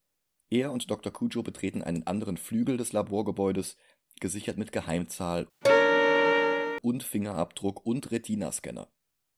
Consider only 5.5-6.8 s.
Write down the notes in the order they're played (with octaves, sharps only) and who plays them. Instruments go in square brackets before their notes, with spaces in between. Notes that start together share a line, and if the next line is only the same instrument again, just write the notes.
[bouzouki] C#4 [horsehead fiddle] D4 A#4